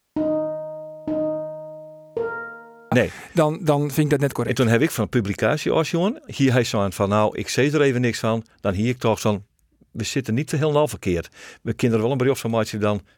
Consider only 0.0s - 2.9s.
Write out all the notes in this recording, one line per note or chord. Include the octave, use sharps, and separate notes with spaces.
D#4
D#4
A#4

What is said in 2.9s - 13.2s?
Nee. Dan, dan vind ik dat net En correct. toen heb ik van een publicatie als jongen, hier hij zo aan van nou, ik zeg er even niks van. Dan hier ik toch van, we zitten niet te helemaal verkeerd. We kunnen er wel een brief van maken dan